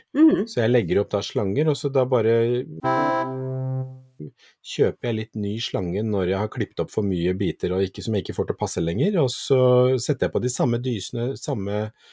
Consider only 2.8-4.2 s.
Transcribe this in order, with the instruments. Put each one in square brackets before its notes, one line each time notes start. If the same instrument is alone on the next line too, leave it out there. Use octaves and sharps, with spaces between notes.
[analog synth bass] C3 [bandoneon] C4 E4
[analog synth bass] D3
C3